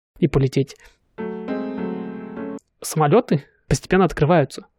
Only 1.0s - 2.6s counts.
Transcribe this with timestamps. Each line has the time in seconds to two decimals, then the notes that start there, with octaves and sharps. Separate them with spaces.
1.18 F#3 A3
1.48 G#3 C4
1.78 F#3 A3
2.36 A3 C#4